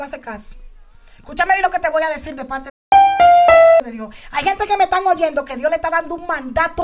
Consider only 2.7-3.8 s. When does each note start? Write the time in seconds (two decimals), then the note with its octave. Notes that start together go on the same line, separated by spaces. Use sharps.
2.92 G5
3.20 F5
3.48 E5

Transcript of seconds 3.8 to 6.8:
de Dios. Hay gente que me están oyendo que Dios le está dando un mandato